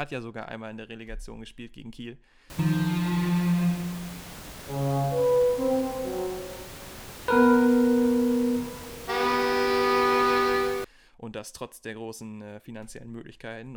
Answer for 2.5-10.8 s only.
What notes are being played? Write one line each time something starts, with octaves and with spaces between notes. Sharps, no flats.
D#3 F3
C#3
B4
C4
F#3
B3 A#4 B4
B3 G4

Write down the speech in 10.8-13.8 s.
Und das trotz der großen äh, finanziellen Möglichkeiten.